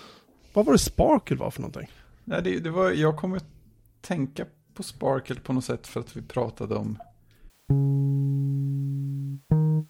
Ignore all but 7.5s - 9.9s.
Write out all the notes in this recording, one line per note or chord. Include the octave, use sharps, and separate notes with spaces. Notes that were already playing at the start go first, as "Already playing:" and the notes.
C#3
D#3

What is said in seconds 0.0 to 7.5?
Vad var det Sparkle var för någonting? Nej, det, det var, jag kommer tänka på Sparkle på något sätt för att vi pratade om